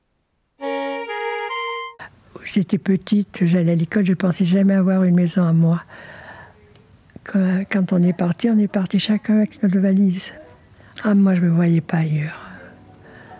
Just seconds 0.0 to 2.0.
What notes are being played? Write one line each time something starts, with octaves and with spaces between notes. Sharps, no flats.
C#4 A#4
G#4
C6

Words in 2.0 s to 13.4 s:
où j'étais petite, j'allais à l'école, je pensais jamais avoir une maison à moi. Quand, on est parti, on est parti chacun avec notre valise. Ah, moi, je me voyais pas ailleurs